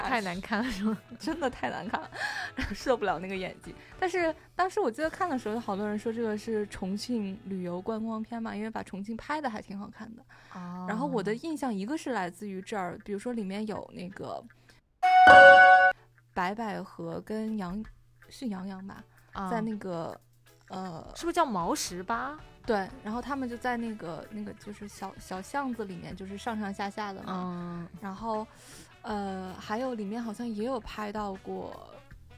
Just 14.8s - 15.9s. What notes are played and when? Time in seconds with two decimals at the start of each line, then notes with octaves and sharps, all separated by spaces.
15.03 F#5
15.27 C#5 F#6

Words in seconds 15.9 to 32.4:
白百合跟杨是杨洋吧，在那个。呃，是不是叫毛十八？对，然后他们就在那个那个就是小小巷子里面，就是上上下下的嘛。嗯。然后，呃，还有里面好像也有拍到过